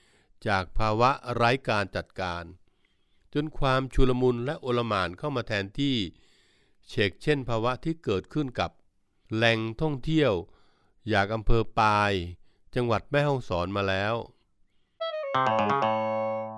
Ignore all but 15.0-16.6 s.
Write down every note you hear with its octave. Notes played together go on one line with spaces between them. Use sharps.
E5
D#5
C#5
C3 C5
A2 C#5
G#2
C#3 G#4
A2 C#5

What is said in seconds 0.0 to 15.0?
จากภาวะไร้การจัดการจนความชุลมุนและโอลหม่านเข้ามาแทนที่เชกเช่นภาวะที่เกิดขึ้นกับแหล่งท่องเที่ยวอยากอำเภอปายจังหวัดแม่ฮ่องสอนมาแล้ว